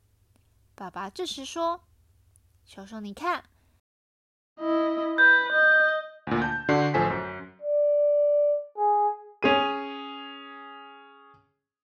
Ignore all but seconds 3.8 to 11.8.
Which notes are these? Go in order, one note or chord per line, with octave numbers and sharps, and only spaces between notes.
E4 D#5
B4 G6
D#5
D2 A#2
A5 G6
D3 D4 F#4 C6 C7
A1 F3 A4 C5 G#5 B6
F#2
D5
G#4
C#4 G#4 D#7